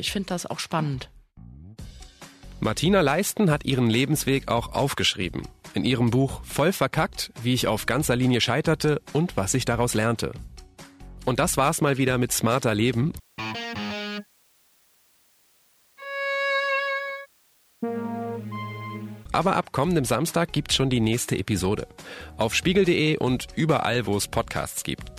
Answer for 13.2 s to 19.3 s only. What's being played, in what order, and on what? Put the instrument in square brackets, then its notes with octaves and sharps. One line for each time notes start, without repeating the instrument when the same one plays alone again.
[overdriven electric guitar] A2
A#3
G#2 G#3
G#3
[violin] C#5
[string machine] A2 G#3 [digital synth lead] A#3
[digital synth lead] C6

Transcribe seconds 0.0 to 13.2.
Ich finde das auch spannend. Martina Leisten hat ihren Lebensweg auch aufgeschrieben. In ihrem Buch Voll verkackt, wie ich auf ganzer Linie scheiterte und was ich daraus lernte. Und das war's mal wieder mit Smarter Leben.